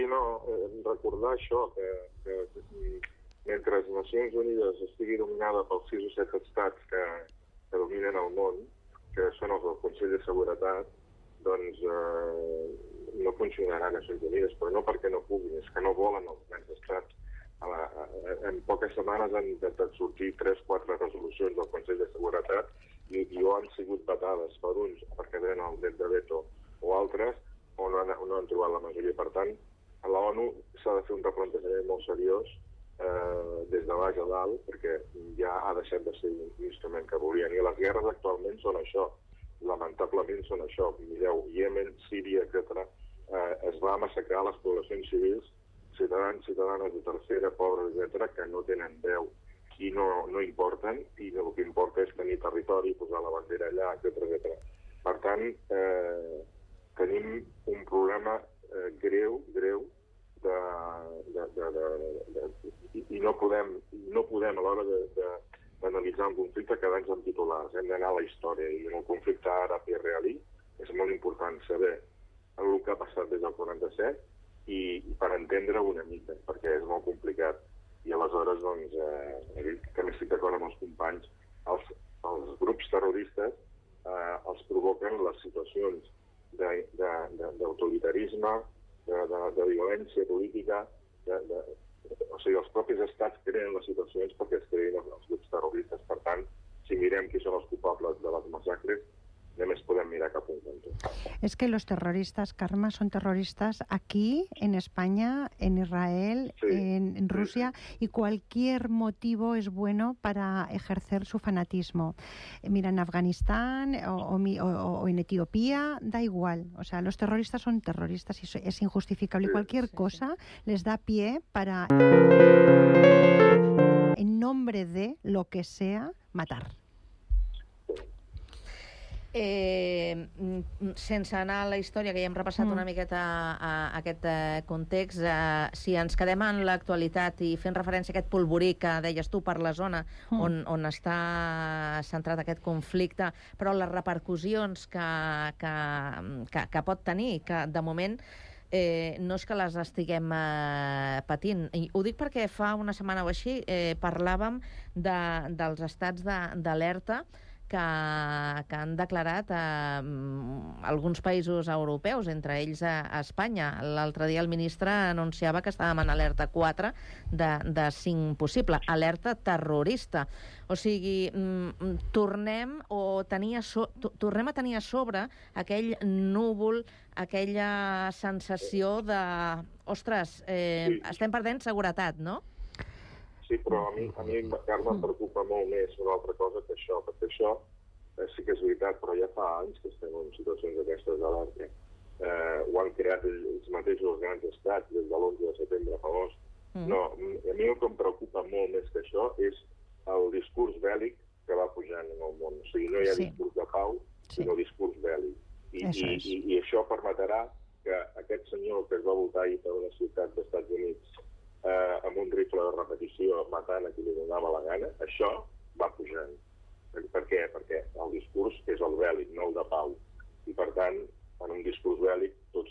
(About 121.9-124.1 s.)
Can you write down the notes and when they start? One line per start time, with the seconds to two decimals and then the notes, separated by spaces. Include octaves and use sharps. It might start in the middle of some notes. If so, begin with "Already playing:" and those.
Already playing: C#3
122.00 B4
122.11 F3 A#4
122.31 C5
122.40 F3 B4
122.68 C#3 C5
122.95 F3 C5
123.03 C#5
123.11 C5
123.23 F3 C5
123.40 A4
123.50 F3 A#4
123.77 D3 C5